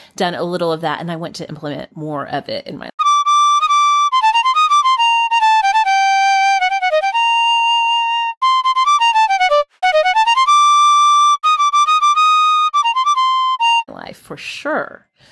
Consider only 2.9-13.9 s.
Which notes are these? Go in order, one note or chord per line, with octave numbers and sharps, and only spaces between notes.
D#6
D6
D6
D#6
D6
C6
A5
A#5
C6
D#6
D6
C6
A#5
A#5
A5
G5
A5
G5
F#5
G5
F#5
D#5
G5
A#5
C6
C6
C6
D6
A#5
A5
G5
F#5
D5
F#5
D#5
F#5
A5
A#5
C6
D6
D#6
D6
D6
D#6
D6
D#6
D6
A#5
C6
D6
C6
A#5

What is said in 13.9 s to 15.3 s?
life for sure.